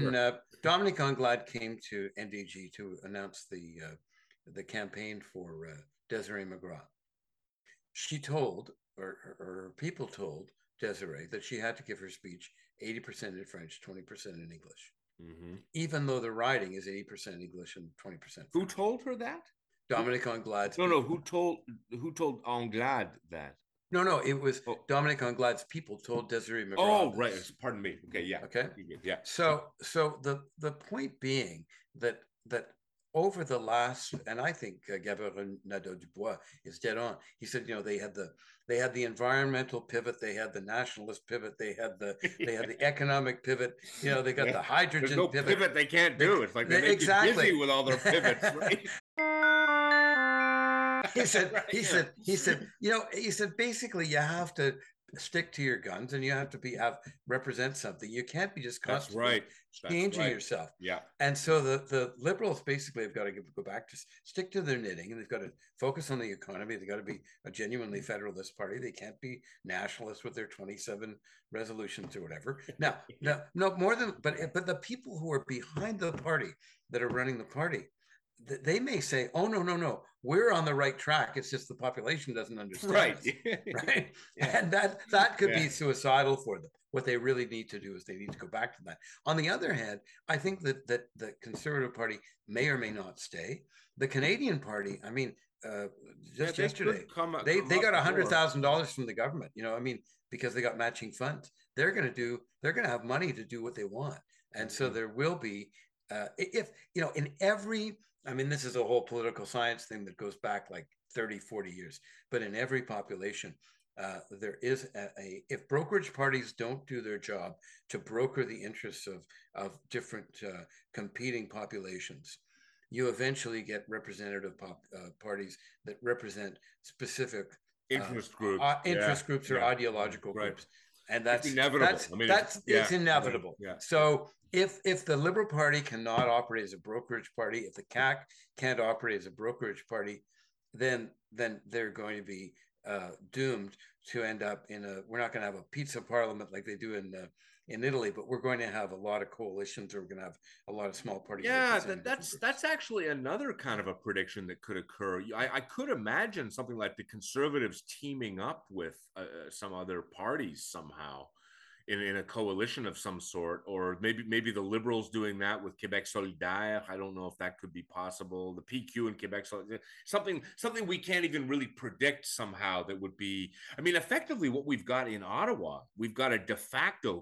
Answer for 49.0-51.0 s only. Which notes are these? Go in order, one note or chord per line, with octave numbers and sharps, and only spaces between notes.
D#4 C7
F#6
D4 D6
A6
C4 A6
D7
A6